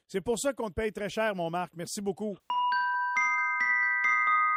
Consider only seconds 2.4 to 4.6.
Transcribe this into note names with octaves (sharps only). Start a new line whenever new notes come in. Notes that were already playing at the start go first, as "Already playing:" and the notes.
B5
G6
B5
D#6 C7
G6
G6 B6
G6
D#6 C7
D#6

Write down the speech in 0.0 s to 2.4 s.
C'est pour ça qu'on te paye très cher, mon Marc. Merci beaucoup.